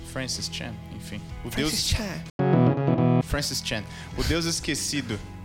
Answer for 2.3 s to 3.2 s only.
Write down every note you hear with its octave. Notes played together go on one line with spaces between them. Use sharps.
C#3 F#3
B2 E3
C#3
C#3
B2 E3
B2 E3